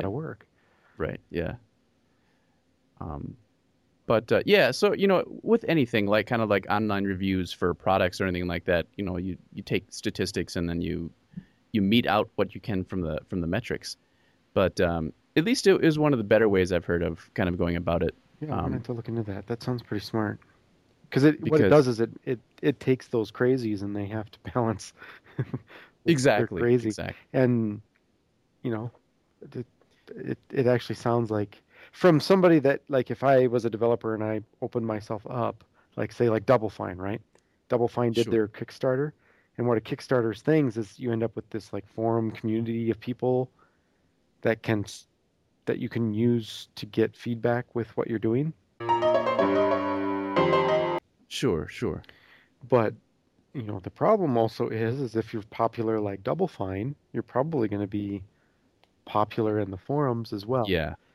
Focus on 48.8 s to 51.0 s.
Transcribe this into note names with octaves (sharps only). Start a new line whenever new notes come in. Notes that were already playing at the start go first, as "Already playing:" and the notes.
Already playing: A#2
A#5
D#5
C#5
C5
G2 G3 C#5
D#5
C#5
F2 D#3 G3 C5
C5
D#5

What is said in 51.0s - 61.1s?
Sure. Sure. but you know the problem also is is if you're popular like Double Fine you're probably going to be popular in the forums as well Yeah.